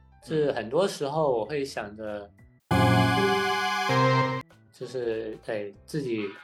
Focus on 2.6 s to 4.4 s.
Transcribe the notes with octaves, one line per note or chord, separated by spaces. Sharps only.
A#1 F#2 F#5 G#5 C6 D6
G3
C3 A#4 C5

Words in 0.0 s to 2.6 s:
是很多时候我会想着，